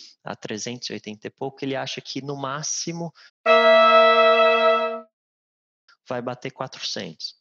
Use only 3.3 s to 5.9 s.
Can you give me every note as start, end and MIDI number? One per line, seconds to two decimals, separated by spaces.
3.47 4.97 58
3.47 4.97 76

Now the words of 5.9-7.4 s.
vai bater 400.